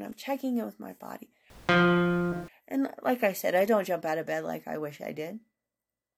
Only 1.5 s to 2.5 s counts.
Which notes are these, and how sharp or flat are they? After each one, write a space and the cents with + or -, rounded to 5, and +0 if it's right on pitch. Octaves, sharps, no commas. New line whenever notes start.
F3 +0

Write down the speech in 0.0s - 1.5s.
I'm checking in with my body.